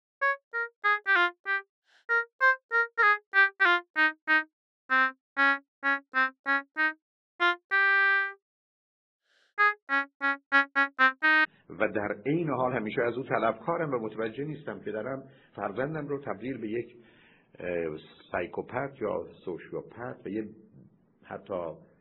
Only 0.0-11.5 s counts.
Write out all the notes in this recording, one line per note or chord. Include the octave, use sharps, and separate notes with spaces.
C#5
A#4
G#4
G4
F4
G4
A#4
C5
A#4
A#4
G#4
G4
G4
F4
D#4
D#4
C4
C#4
C#4
C4
C#4
D#4
F4
G4
G#4
C#4
C#4
C#4
C#4
C4
D#4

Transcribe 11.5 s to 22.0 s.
و در عین حال همیشه از او طلبکارم و متوجه نیستم که دارم فرزندم رو تبدیل به یک سایکوپت یا سوشیوپت و یه حتی